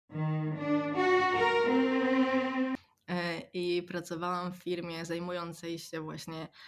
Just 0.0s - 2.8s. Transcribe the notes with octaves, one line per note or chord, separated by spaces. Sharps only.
D#3
D4
F#4
A#4
C4